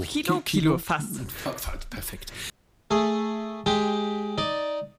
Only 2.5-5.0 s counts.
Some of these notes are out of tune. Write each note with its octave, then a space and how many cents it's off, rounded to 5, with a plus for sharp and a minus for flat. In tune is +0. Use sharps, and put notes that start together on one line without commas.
A3 +0 G#4 +0
G#3 +10 G4 +15 G5 +0
D#4 +0 D5 +0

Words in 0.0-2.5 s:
Kilo, Kilo, fast. Perfekt.